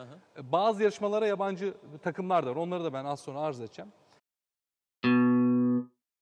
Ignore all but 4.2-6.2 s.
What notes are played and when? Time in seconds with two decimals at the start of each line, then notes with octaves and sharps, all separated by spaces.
5.04 B2